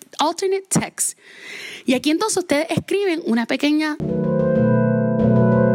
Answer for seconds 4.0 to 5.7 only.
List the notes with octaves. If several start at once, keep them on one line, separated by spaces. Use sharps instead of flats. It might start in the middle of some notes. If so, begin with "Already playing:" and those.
Already playing: D#3 F#3 A3
B4
C5
C5
B2 A3 B4
B2 F#3 A3 B4
B4
C5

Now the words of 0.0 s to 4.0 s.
alternate text. Y aquí entonces ustedes escriben una pequeña